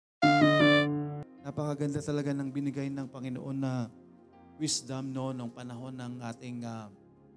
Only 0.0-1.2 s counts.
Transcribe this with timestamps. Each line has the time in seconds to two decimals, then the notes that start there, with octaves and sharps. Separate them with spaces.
0.22 D3 F5
0.41 D3 D#5
0.60 D3 D5